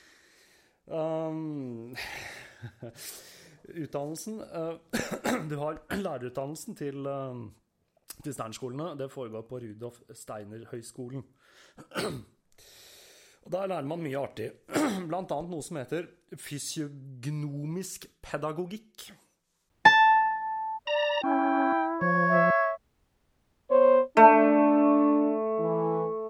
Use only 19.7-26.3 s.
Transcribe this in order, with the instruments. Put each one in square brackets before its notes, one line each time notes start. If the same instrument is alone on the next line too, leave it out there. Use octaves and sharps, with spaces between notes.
[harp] A5
[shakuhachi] D5 [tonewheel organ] A#5
[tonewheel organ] C#4 [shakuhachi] E4 [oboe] G5
[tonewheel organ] F3 [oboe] C#5
[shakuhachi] E5
[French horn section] B3 C5 C#5
[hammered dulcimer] A3 [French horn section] D4
[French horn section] E3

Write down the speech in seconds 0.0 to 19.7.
Um, Utdannelsen Du har lærerutdannelsen til, til Steinerskolene. Det foregår på Rudolf Steiner-høgskolen. Og Der lærer man mye artig, annet noe som heter fysiognomisk pedagogikk.